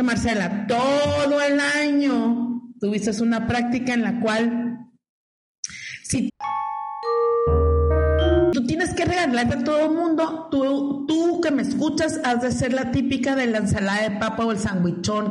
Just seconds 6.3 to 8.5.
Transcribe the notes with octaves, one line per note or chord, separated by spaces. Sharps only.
G#5 A5 C#6
A#4 D6
D#2 C#3
D#4
E4 F4 F#5